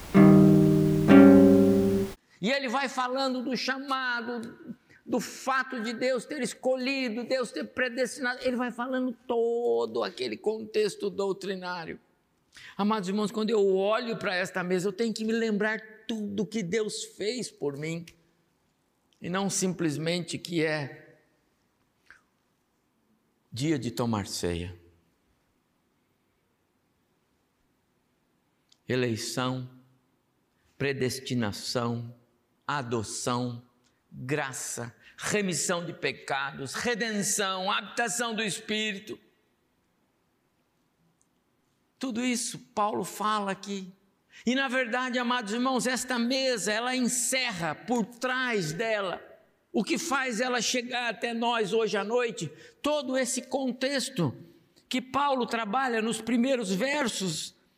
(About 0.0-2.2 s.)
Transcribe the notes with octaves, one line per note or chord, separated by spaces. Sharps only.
G2 D#3 G3
G#2 G3 C#4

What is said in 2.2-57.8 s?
E ele vai falando do chamado, do fato de Deus ter escolhido, Deus ter predestinado. Ele vai falando todo aquele contexto doutrinário. Amados irmãos, quando eu olho para esta mesa, eu tenho que me lembrar tudo que Deus fez por mim, e não simplesmente que é dia de tomar ceia. Eleição, predestinação, adoção, graça, remissão de pecados, redenção, habitação do Espírito. Tudo isso Paulo fala aqui. E na verdade, amados irmãos, esta mesa, ela encerra por trás dela o que faz ela chegar até nós hoje à noite, todo esse contexto que Paulo trabalha nos primeiros versos